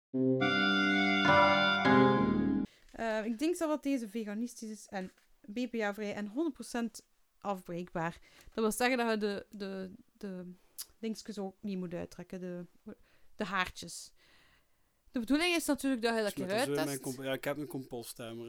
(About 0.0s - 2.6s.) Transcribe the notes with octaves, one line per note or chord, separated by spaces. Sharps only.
C3
G2 F5 F#5 D6
G3 F4
C3 G#3
D#1